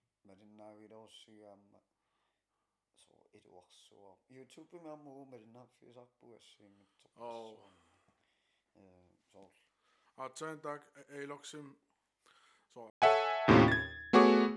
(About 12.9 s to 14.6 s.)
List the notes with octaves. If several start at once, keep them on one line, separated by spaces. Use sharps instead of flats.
A4 C#5 E5 F#5 G#5
D#2 A2 C3 C#4 D#4 F4
G#6 A6
A3 B3 F#4 G#4 C#5 D6